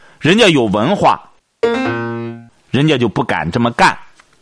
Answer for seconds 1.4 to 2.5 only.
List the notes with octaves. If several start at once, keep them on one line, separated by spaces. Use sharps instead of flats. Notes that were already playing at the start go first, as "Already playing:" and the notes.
A#3
C4
A#2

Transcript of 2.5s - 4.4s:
人家就不敢这么干，